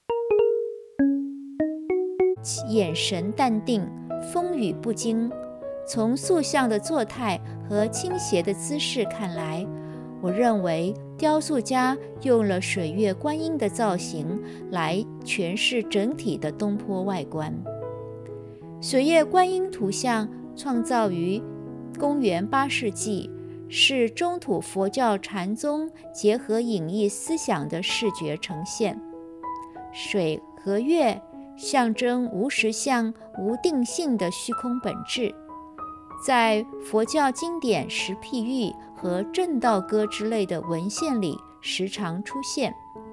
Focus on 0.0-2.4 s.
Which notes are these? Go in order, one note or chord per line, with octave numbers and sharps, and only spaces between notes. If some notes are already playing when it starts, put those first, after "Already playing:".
A#4
G#4
A#4
C#4
D#4
F#4
F#4